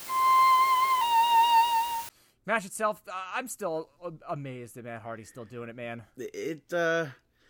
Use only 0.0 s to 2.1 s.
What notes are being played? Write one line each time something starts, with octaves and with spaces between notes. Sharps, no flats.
C6
A#5